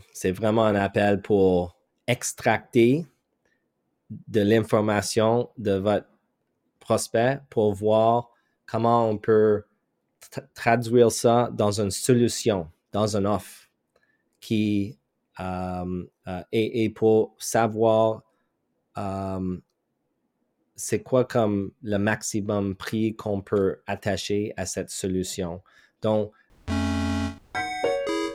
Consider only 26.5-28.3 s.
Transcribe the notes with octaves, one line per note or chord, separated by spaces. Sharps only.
F2 A3 C#4
F#5 G6 B6 C#7
A#4 C#5
E4 G#4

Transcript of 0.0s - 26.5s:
C'est vraiment un appel pour extracter de l'information de votre prospect pour voir comment on peut traduire ça dans une solution, dans une offre qui euh, euh, et, pour savoir c'est quoi comme le maximum prix qu'on peut attacher à cette solution? Donc,